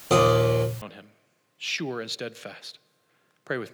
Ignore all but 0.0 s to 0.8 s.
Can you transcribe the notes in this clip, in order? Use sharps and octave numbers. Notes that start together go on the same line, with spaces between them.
A#1 D#2 D4 D#6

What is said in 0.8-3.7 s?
on him, sure and steadfast. Pray with